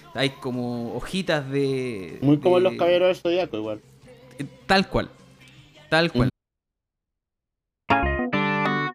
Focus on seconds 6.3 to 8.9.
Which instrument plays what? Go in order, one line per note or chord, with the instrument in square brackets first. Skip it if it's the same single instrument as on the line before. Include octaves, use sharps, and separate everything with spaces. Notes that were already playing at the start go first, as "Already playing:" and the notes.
[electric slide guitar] A2 C#4 G#5 [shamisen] C#3 F5 A#5
[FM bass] C#2 [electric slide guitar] F4 D#5
[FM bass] B3
[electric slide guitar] D3 [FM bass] G3 [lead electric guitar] D4
[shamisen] B3 [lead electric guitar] F#4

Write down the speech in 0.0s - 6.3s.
hay como hojitas de... Muy como en los caballeros del zodiaco igual. Eh, tal cual, tal cual. Mm.